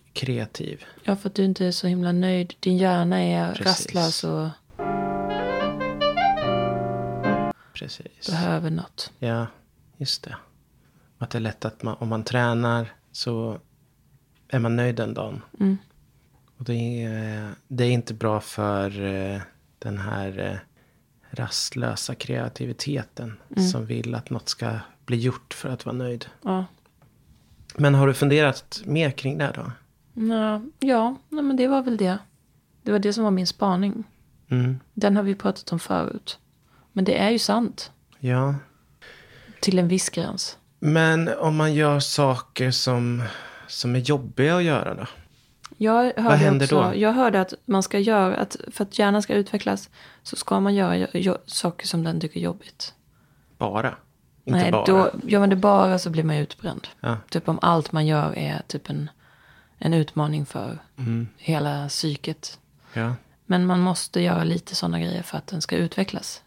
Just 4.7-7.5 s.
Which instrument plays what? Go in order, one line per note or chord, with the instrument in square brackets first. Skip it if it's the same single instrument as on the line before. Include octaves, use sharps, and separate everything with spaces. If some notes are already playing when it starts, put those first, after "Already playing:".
[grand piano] D3 G3 D4 F4 G#4
[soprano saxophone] G#4
B4
C5
[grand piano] D3 G#3 D4 [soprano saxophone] D5
[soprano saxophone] C5
D5
F5
G5
D#5
[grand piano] B2 G3 D4 F4 [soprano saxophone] D5
[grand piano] D3 G#3 D4 F4 G#4 [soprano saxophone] C5